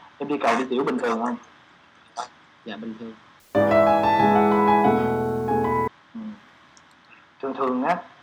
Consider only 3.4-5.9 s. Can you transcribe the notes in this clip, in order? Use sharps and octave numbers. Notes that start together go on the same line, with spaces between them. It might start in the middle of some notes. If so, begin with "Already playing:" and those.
G#2 E3 G#3 D5
E5
G#5
A5
G#2 E3 G#3 G#5
F#5
B5
G#5
E2 B2 A3 F#5
E2 B2 A3 G#5
B5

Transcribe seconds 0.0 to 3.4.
em đi cầu đi tiểu bình thường không? Dạ bình thường.